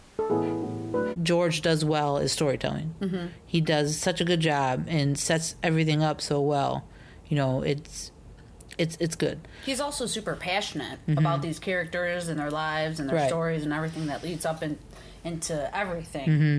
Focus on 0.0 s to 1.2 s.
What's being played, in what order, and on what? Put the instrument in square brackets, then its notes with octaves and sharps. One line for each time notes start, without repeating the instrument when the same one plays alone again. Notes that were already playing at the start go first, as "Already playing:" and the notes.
[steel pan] A4
[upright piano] A2 E3 B3 E4 [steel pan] G#4
[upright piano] A2 E3 B3 E4
[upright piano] F#3 A3 D4 [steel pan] B4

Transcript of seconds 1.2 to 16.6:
George does well is storytelling. Mm-hmm. He does such a good job and sets everything up so well. You know, it's it's it's good. He's also super passionate about these characters and their lives and their Mm-hmm. Right. stories and everything that leads up in, into everything.